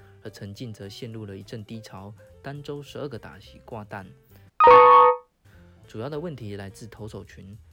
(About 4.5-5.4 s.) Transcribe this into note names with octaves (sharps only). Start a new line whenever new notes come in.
B4 A5 A#5 C#6 D#6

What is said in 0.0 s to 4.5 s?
而陈进则陷入了一阵低潮，单周十二个打席挂蛋。